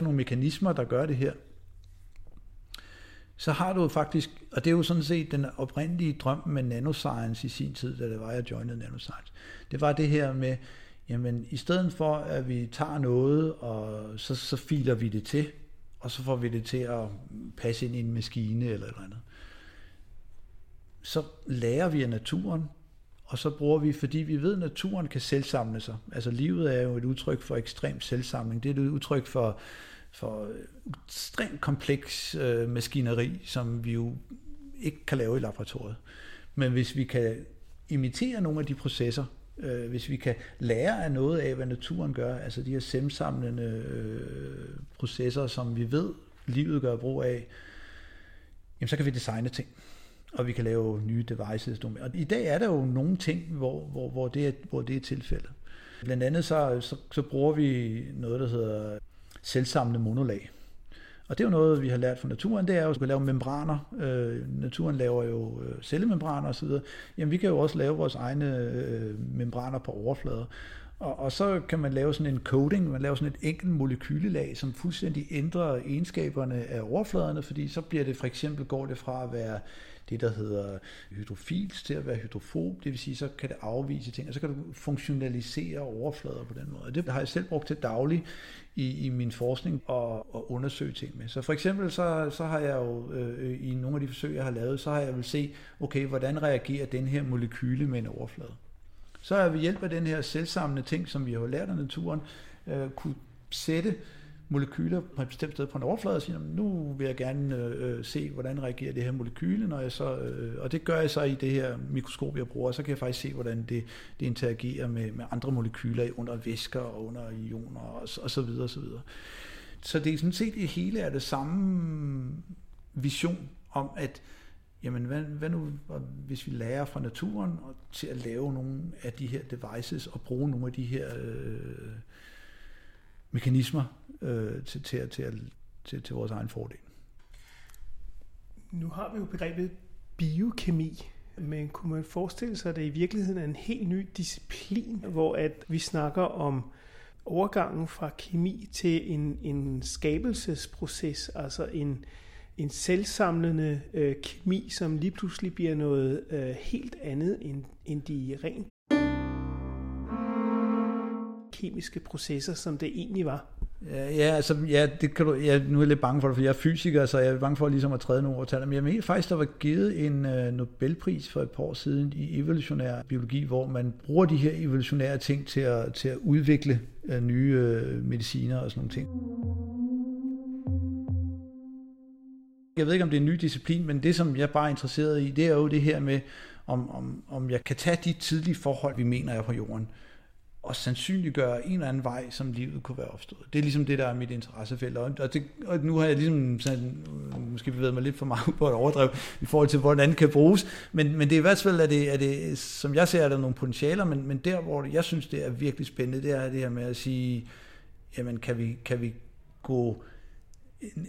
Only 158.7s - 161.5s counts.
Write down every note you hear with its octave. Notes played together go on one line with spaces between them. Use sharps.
C2 D4
A3 A#3 C4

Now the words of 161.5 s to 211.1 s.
kemiske processer, som det egentlig var. Ja, ja, altså, ja, det kan du, ja, nu er jeg lidt bange for det, for jeg er fysiker, så jeg er bange for ligesom at træde nogle overtal. Men jeg mener faktisk, der var givet en øh, Nobelpris for et par år siden i evolutionær biologi, hvor man bruger de her evolutionære ting til at, til at udvikle øh, nye øh, mediciner og sådan nogle ting. Jeg ved ikke, om det er en ny disciplin, men det, som jeg bare er interesseret i, det er jo det her med, om, om, om jeg kan tage de tidlige forhold, vi mener er på jorden, og sandsynliggøre en eller anden vej, som livet kunne være opstået. Det er ligesom det, der er mit interessefelt. Og, det, og nu har jeg ligesom sådan, øh, måske bevæget mig lidt for meget på et overdrev i forhold til, hvordan det kan bruges. Men, men det er i hvert fald, at det, er det, som jeg ser, er der nogle potentialer, men, men der, hvor jeg synes, det er virkelig spændende, det er det her med at sige, jamen kan vi, kan vi gå en,